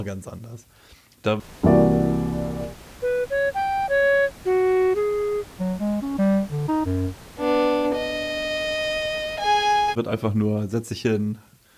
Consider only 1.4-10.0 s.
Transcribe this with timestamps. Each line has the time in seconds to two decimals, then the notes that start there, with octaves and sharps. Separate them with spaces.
1.63 C2 E3 A#3 F#4 D5
3.02 B4
3.30 C#5
3.55 G5
3.89 C#5
4.45 F#4
4.96 G#4
5.60 F#3
5.80 G#3
6.02 C#4
6.19 G3
6.51 D3
6.68 D#4
6.86 F#2
7.38 B3 D4
7.96 D#5
9.39 G#4 G#5